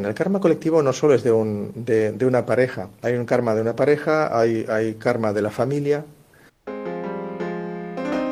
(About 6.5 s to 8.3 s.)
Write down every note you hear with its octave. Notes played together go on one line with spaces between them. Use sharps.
G#3 C4
F3 G#3
G3
F3 G#3
C4
D4
C4 D#4